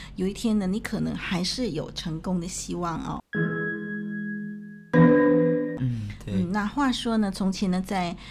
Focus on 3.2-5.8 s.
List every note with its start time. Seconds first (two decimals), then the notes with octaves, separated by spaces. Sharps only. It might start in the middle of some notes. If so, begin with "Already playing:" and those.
3.33 E3 G#3 G#6
4.93 E3 B3 D4 B4 A#6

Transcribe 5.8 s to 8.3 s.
嗯，对。嗯，那话说呢，从前呢，在